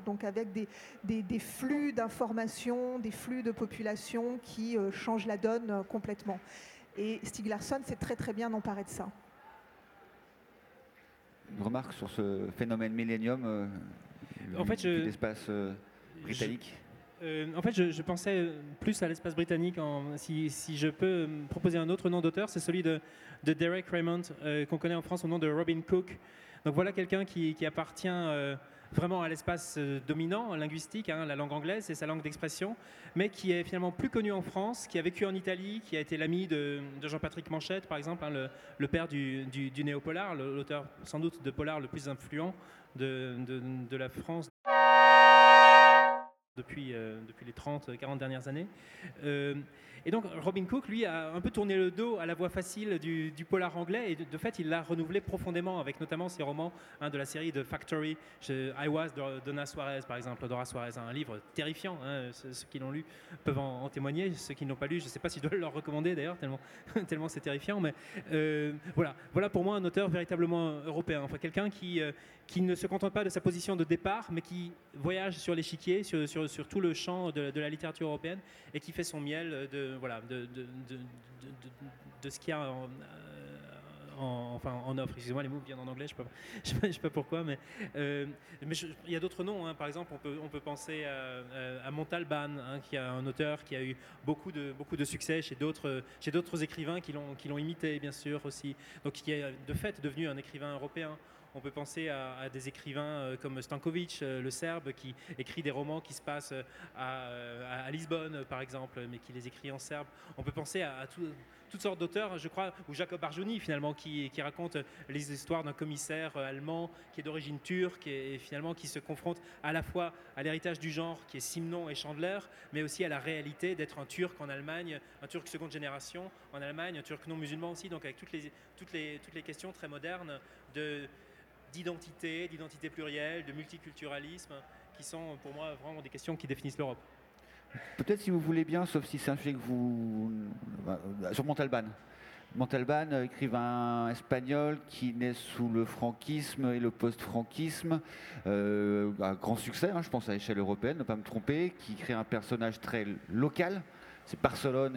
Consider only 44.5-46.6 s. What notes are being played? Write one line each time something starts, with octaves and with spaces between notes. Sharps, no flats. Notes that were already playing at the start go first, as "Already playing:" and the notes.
B3 C#5 D#5 G5 A#5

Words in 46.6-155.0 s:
depuis, euh, depuis les 30-40 dernières années. Euh, et donc Robin Cook, lui, a un peu tourné le dos à la voix facile du, polar anglais et de, fait, il l'a renouvelé profondément avec notamment ses romans hein, de la série de Factory, I Was de Donna Suarez, par exemple, Dora Suarez, un livre terrifiant. Hein, ceux, qui l'ont lu peuvent en, témoigner. Ceux qui n'ont pas lu, je ne sais pas si je dois leur recommander d'ailleurs, tellement, tellement c'est terrifiant. Mais euh, voilà, voilà pour moi un auteur véritablement européen, enfin quelqu'un qui, euh, qui ne se contente pas de sa position de départ, mais qui voyage sur l'échiquier, sur, sur, tout le champ de, la littérature européenne et qui fait son miel de, voilà, de, de, de ce qu'il y a en, euh, en, enfin, en offre. Excusez-moi, les mots viennent en anglais, je ne sais, pas pourquoi, mais, euh, il y a d'autres noms. Hein. Par exemple, on peut, on peut penser à, Montalban, hein, qui est un auteur qui a eu beaucoup de, beaucoup de succès chez d'autres, chez d'autres écrivains qui l'ont, qui l'ont imité, bien sûr, aussi. Donc, qui est de fait devenu un écrivain européen. On peut penser à, des écrivains euh, comme Stankovic, euh, le Serbe, qui écrit des romans qui se passent euh, à, Lisbonne, par exemple, mais qui les écrit en serbe. On peut penser à, toutes sortes d'auteurs, je crois, ou Jacob Arjoni finalement, qui, raconte les histoires d'un commissaire allemand qui est d'origine turque et, finalement qui se confronte à la fois à l'héritage du genre qui est Simon et Chandler, mais aussi à la réalité d'être un turc en Allemagne, un turc seconde génération en Allemagne, un turc non musulman aussi, donc avec toutes les, toutes les, toutes les questions très modernes de d'identité, d'identité plurielle, de multiculturalisme, qui sont pour moi vraiment des questions qui définissent l'Europe. Peut-être si vous voulez bien, sauf si c'est un sujet que vous... Euh, sur Montalban. Montalban, euh, écrivain espagnol qui naît sous le franquisme et le post-franquisme, euh, un grand succès, hein, je pense à l'échelle européenne, ne pas me tromper, qui crée un personnage très local, c'est Barcelone